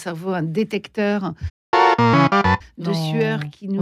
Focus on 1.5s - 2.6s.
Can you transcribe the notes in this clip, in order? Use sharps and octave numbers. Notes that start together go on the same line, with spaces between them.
F4 F#4 A4 A#4 C#5
A#2 A#3
C#3 E3 C#4
G3 D5 F5
F#2 B4 A5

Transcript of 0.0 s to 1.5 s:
cerveau un détecteur